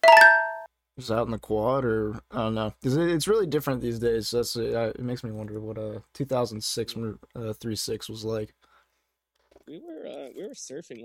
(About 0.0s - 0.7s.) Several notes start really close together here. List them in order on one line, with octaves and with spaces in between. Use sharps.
E5 A#5 A5 A6 G6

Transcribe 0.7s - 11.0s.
just out in the quad, or I don't know? Because it's really different these days. That's uh, it makes me wonder what uh, 2006 uh, three six was like. We were uh, we were surfing